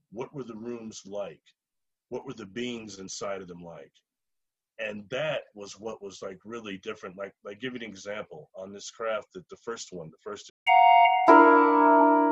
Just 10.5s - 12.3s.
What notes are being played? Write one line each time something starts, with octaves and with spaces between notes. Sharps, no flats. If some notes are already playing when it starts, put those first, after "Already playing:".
F5 F#5 A#5
D4 E4 A#4 D5